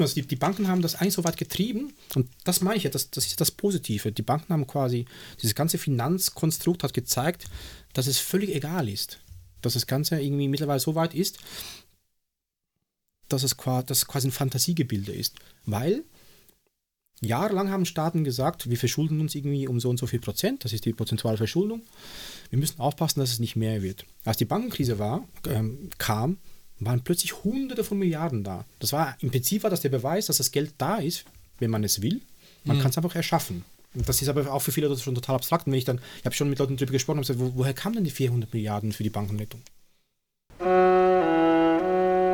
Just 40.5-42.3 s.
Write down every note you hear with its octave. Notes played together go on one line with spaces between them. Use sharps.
F#3
E3
F#3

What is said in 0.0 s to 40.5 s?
Also die, die Banken haben das eigentlich so weit getrieben und das meine ich ja, das, das ist das Positive. Die Banken haben quasi, dieses ganze Finanzkonstrukt hat gezeigt, dass es völlig egal ist. Dass das Ganze irgendwie mittlerweile so weit ist, dass es quasi, dass quasi ein Fantasiegebilde ist. Weil Jahrelang haben Staaten gesagt, wir verschulden uns irgendwie um so und so viel Prozent, das ist die prozentuale Verschuldung. Wir müssen aufpassen, dass es nicht mehr wird. Als die Bankenkrise war, ähm, kam, waren plötzlich Hunderte von Milliarden da. Das war im Prinzip war das der Beweis, dass das Geld da ist, wenn man es will. Man mhm. kann es einfach erschaffen. Und das ist aber auch für viele Leute schon total abstrakt. Und wenn ich dann, ich habe schon mit Leuten darüber gesprochen und gesagt, wo, woher kamen denn die 400 Milliarden für die Bankenrettung?